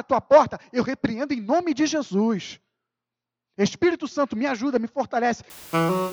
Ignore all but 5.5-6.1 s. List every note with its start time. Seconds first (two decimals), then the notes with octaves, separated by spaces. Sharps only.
5.73 E3
5.89 F#3